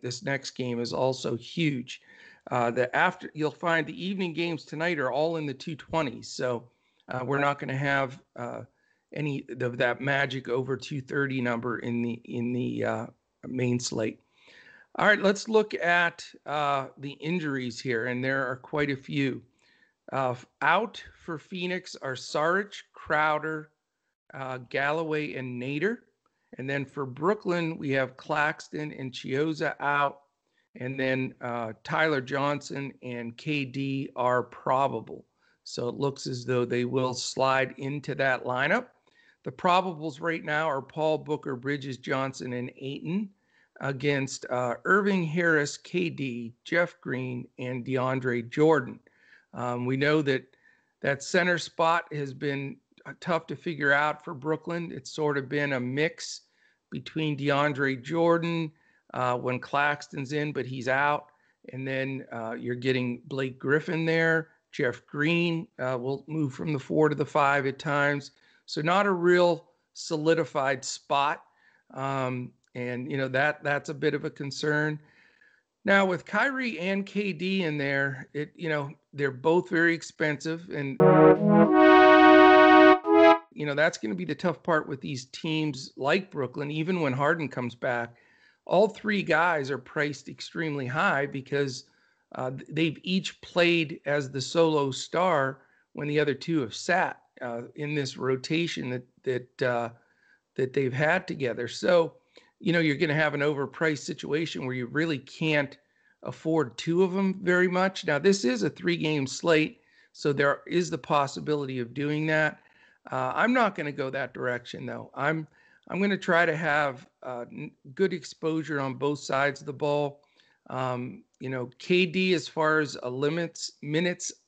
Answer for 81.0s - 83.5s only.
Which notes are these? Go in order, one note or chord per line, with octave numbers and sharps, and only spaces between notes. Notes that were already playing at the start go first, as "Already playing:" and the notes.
Already playing: D#3 F#3
E3 G#3
D#4 F#4
E4 G#4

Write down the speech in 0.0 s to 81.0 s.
This next game is also huge. Uh, the after you'll find the evening games tonight are all in the 220s. So uh, we're not going to have uh, any of that magic over 230 number in the in the uh, main slate. All right, let's look at uh, the injuries here, and there are quite a few. Uh, out for Phoenix are Saric, Crowder, uh, Galloway, and Nader. And then for Brooklyn, we have Claxton and Chiozza out. And then uh, Tyler Johnson and KD are probable. So it looks as though they will slide into that lineup. The probables right now are Paul Booker, Bridges, Johnson, and Ayton against uh, Irving Harris, KD, Jeff Green, and DeAndre Jordan. Um, we know that that center spot has been uh, tough to figure out for Brooklyn. It's sort of been a mix between DeAndre Jordan uh, when Claxton's in, but he's out. And then uh, you're getting Blake Griffin there. Jeff Green uh, will move from the four to the five at times. So not a real solidified spot. Um, and you know that that's a bit of a concern. Now with Kyrie and KD in there, it you know they're both very expensive, and